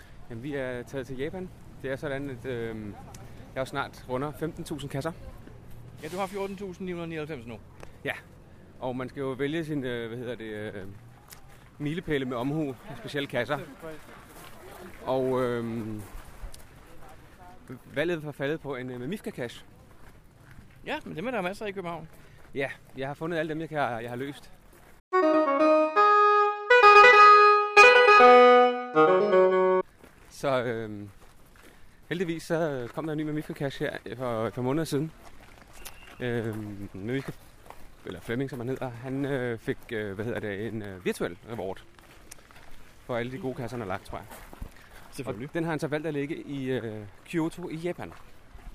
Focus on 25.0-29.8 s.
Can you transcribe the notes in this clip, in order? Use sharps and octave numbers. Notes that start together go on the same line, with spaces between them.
F#4
D#4
D#4
C#4
D#4
G#4
B4
G#4
G#4
B4
G#4
G#4
B4
B4
G#4
B3
D#3
F#3
G#3
F#3
F#3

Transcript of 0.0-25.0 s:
Jamen, vi er taget til Japan. Det er sådan, at øh, jeg jo snart runder 15.000 kasser. Ja, du har 14.999 nu. Og man skal jo vælge sin, øh, hvad hedder det, øh, milepæle med omhu, specielle kasser. Og øh, valget var faldet på en øh, Mifka Cash. Ja, men dem er der masser af i København. Ja, jeg har fundet alle dem, jeg, kan, jeg har løst.